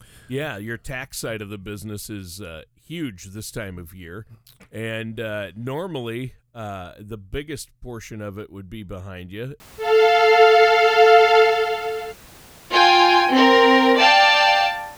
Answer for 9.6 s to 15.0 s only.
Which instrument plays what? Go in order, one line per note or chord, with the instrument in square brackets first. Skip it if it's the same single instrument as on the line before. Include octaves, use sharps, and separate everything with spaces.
[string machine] A4 F5
[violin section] F4 G5 G#5
C4 A#4
D5 F5 G5 A5